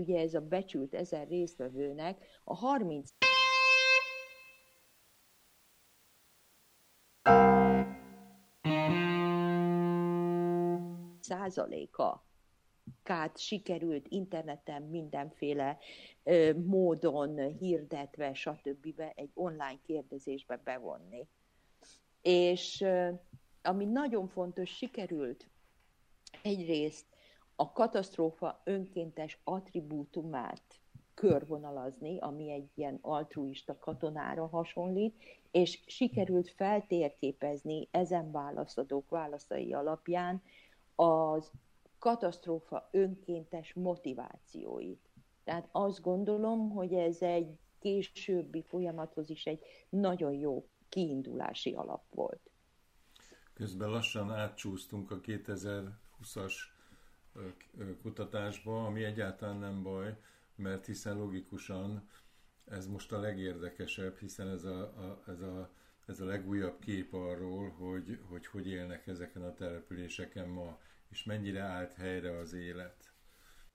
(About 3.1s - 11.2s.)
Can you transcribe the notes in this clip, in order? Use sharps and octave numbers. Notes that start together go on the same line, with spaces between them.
C5
C2 A#4 F5 G5 E6 G6
D#3 D#4
F3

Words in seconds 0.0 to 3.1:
ugye ez a becsült ezer résztvevőnek a 30